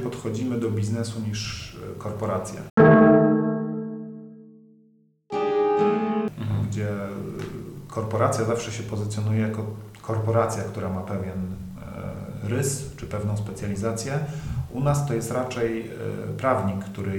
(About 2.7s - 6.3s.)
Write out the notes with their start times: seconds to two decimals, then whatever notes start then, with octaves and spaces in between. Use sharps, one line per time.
2.77 D#3 A3
5.32 D4 D#4 G4 G#4
5.77 G#3 A3 B3